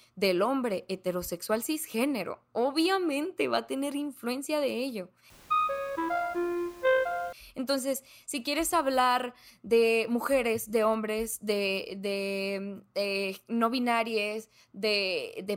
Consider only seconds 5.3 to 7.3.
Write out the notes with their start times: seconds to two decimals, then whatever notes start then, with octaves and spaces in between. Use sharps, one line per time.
5.51 D#6
5.69 C#5
5.98 E4
6.10 F5
6.35 F4
6.84 C5
7.05 F5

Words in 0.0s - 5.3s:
del hombre heterosexual cisgénero. Obviamente va a tener influencia de ello.